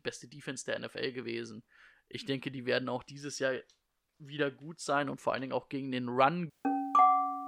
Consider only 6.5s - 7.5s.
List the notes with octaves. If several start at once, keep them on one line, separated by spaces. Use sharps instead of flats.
C#4
F#5 D6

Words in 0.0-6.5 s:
beste Defense der NFL gewesen. Ich denke, die werden auch dieses Jahr wieder gut sein und vor allen Dingen auch gegen den Run